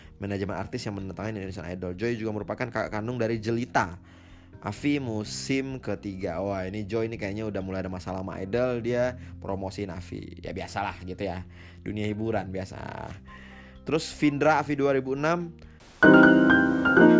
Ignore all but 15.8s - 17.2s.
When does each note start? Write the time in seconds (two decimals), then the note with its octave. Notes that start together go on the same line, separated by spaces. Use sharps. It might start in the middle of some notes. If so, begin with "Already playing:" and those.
16.03 E3 G3 C4 D#4 F#6
16.14 F6
16.23 F#6
16.50 G6
16.85 F6
16.97 F3 A#3 D#4 F#6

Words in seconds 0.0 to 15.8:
manajemen artis yang menentangkan Indonesian Idol. Joy juga merupakan kakak kandung dari Jelita Avi musim ketiga. Wah ini Joy ini kayaknya udah mulai ada masalah sama Idol Dia promosiin Avi Ya biasalah gitu ya. Dunia hiburan biasa. Terus Vindra Avi 2006